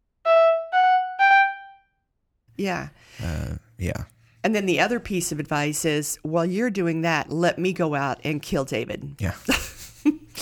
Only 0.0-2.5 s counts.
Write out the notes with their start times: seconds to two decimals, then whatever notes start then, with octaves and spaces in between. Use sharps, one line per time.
0.26 E5
0.73 F#5
1.20 G5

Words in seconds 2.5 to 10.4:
yeah uh, yeah and then the other piece of advice is while you're doing that let me go out and kill david yeah